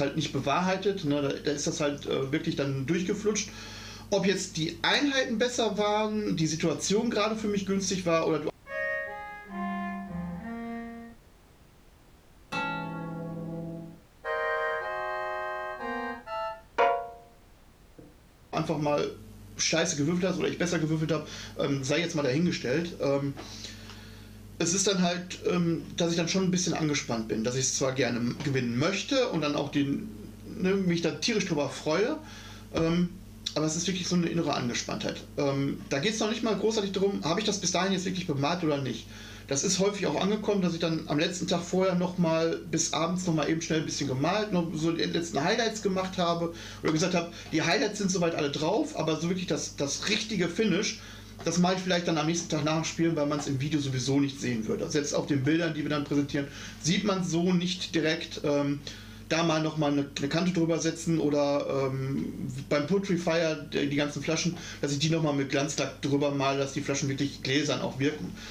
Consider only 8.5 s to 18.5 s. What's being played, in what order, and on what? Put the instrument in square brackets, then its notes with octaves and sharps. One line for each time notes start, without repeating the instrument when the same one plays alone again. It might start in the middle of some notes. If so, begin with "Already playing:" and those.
[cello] C#5 D#5
G#4
G3 F4
D2 F3
A#3
[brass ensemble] G#2 C3 E3 [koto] C#4 A5
[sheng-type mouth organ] A#4 C5 C#5 D#5 G5
F#4 C5 D#5 G#5
A#3 B3 C5 G5 G#5 A#5
E5 A5 F6
[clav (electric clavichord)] A#4 B4 C#5 F5